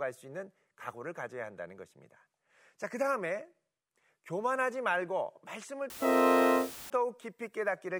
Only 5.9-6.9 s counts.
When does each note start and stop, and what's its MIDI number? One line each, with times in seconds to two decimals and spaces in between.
6.03 6.64 60
6.03 6.64 65
6.03 6.64 69
6.03 6.64 70
6.03 6.64 75
6.03 6.64 76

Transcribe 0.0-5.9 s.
갈수 있는 각오를 가져야 한다는 것입니다. 자, 그 다음에 교만하지 말고 말씀을